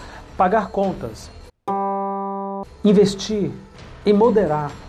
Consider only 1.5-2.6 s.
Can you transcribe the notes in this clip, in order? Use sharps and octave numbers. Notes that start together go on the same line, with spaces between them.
G3